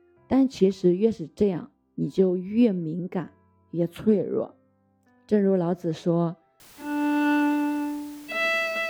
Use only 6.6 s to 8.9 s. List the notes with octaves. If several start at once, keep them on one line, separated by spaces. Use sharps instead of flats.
D4
E5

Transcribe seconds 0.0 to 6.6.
但其实越是这样，你就越敏感，越脆弱。正如老子说。